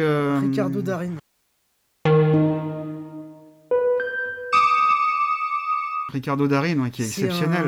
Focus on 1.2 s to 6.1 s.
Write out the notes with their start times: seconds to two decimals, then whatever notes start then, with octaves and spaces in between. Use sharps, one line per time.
2.05 D#3
2.34 D#4
3.71 B4
4.00 G6
4.52 D6 D#6 C#7 E7